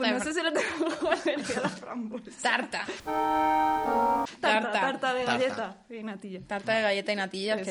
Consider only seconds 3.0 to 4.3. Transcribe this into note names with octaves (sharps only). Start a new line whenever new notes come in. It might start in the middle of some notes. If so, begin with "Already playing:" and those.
D#4 A4 G5
A#3 B3 C#4 A#4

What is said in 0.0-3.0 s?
Pues de no sé si le tengo alergia a las frambuesas. Tarta.